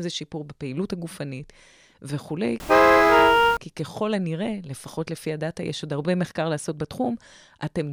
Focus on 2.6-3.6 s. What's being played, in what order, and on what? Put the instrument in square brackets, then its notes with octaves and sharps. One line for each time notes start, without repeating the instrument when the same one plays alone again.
[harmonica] E4 G#4 [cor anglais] C5
[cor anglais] A#4